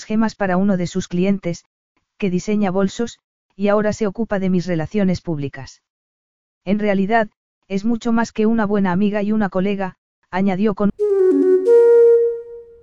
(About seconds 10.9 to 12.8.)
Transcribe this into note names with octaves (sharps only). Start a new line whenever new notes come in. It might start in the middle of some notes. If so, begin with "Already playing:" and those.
G#4
G4
F#4
C#4
F#4
A#4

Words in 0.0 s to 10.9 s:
gemas para uno de sus clientes, que diseña bolsos, y ahora se ocupa de mis relaciones públicas. En realidad, es mucho más que una buena amiga y una colega, añadió con